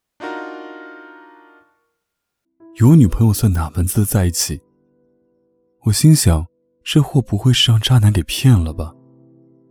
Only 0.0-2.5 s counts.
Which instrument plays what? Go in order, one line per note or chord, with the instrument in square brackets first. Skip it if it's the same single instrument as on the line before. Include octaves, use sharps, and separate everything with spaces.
[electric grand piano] D4 D#4 F4 F#4 A#4